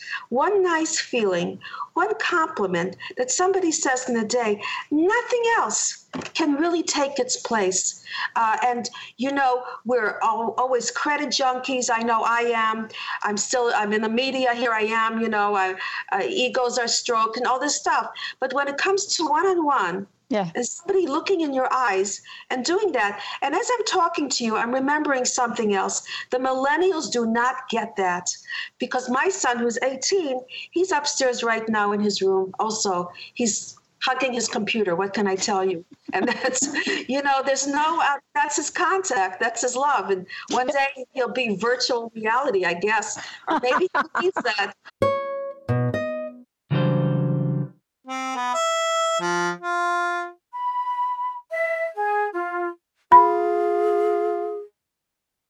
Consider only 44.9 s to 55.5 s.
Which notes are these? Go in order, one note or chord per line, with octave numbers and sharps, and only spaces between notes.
C#5
B2
D#5
C#3 E3 F#3 G3 D4 C5
C4
B3
E5
F3
F4
B5
E5
G#4
F4
F4 G#4 B5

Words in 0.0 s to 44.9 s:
one nice feeling, one compliment that somebody says in a day, nothing else can really take its place. Uh, and you know, we're all, always credit junkies. I know I am. I'm still. I'm in the media. Here I am. You know, I, uh, egos are stroked and all this stuff. But when it comes to one-on-one, yeah. And somebody looking in your eyes and doing that. And as I'm talking to you, I'm remembering something else. The millennials do not get that because my son, who's 18, he's upstairs right now in his room. Also, he's hugging his computer. What can I tell you? And that's, you know, there's no, uh, that's his contact, that's his love. And one day he'll be virtual reality, I guess, or maybe he needs that.